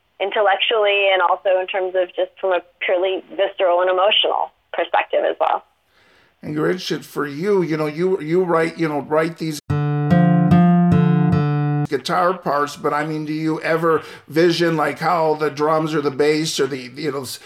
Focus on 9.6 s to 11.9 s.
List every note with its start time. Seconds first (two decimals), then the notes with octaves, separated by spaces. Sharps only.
9.70 D3
10.10 F3
10.51 F3
10.92 D3
11.32 D3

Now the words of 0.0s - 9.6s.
intellectually and also in terms of just from a purely visceral and emotional perspective as well. And Richard, for you, you know, you you write, you know, write these